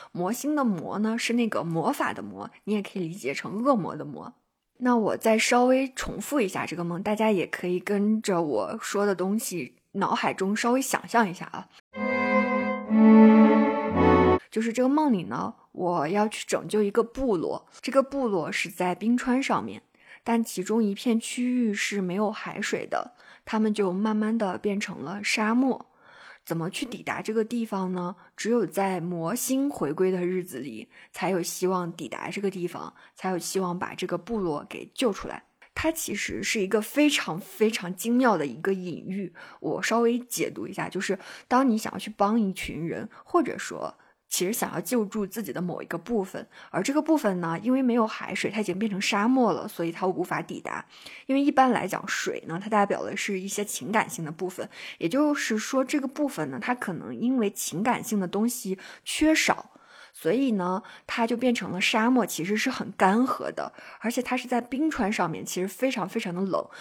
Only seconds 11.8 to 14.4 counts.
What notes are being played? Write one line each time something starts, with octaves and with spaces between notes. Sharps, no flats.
G#3 B3 C5
A3 C#4 D4 A4
F2 B3 C#4 D#4 F#4 A4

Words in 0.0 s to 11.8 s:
魔星的魔呢，是那个魔法的魔，你也可以理解成恶魔的魔。那我再稍微重复一下这个梦，大家也可以跟着我说的东西，脑海中稍微想象一下啊。